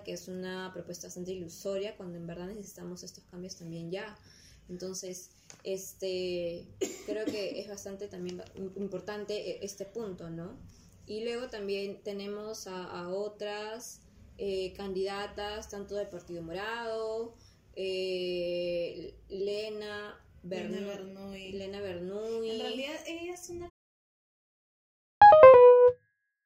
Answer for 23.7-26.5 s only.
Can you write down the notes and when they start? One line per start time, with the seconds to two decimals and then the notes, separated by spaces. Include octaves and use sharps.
25.22 G#5
25.32 D#5
25.43 C5
25.54 B4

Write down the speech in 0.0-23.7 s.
que es una propuesta bastante ilusoria cuando en verdad necesitamos estos cambios también ya. Entonces, este, creo que es bastante también importante e, este punto, ¿no? Y luego también tenemos a, otras eh, candidatas, tanto del Partido Morado, eh, Lena, Bernoy. Lena Bernoy. En realidad ella es una